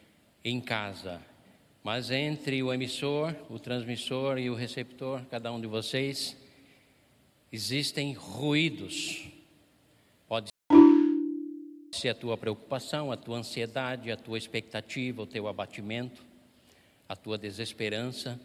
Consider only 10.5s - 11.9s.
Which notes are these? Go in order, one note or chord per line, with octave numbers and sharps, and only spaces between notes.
D4 E4 F#4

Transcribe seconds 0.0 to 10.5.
em casa, mas entre o emissor, o transmissor e o receptor, cada um de vocês, existem ruídos. Pode